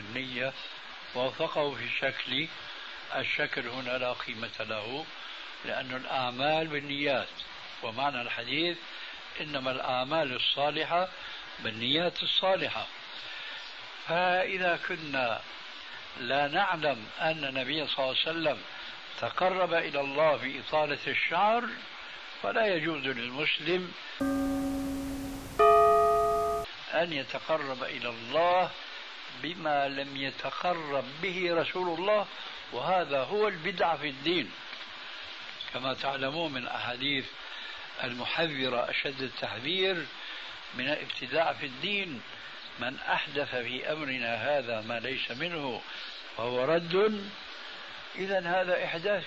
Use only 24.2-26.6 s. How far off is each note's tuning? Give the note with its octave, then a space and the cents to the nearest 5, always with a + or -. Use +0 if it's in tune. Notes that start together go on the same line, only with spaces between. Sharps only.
C#4 -25 C#5 +0
G#4 +35 F5 -45 D#6 +0